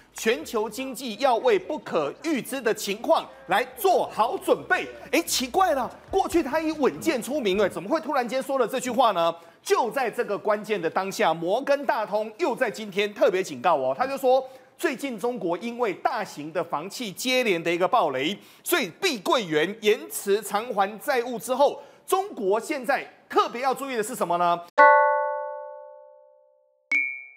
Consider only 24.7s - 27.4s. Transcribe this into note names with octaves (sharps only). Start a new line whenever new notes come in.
C5 D5 A5 C#6 F#6 B6
C#7 D7